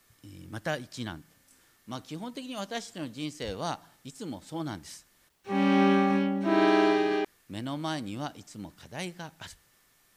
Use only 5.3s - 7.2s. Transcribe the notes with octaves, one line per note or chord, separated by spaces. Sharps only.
G3 C#4 G4
D#4 E4 G4 G#4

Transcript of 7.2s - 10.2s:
目の前にはいつも課題がある。